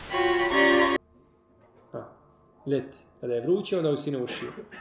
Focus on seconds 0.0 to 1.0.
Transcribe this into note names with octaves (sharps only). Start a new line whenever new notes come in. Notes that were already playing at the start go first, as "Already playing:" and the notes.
F4 F#4 C#5 G5 B5
C#4 F4 G4 D5 A#5 C#6